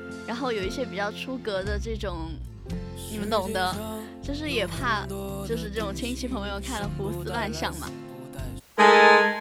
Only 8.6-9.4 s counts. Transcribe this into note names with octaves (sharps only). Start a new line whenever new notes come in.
G#3 A3 D#4 A#4 G#5 A5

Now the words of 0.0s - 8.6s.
然后有一些比较出格的这种，你们懂的，就是也怕，就是这种亲戚朋友看了胡思乱想嘛。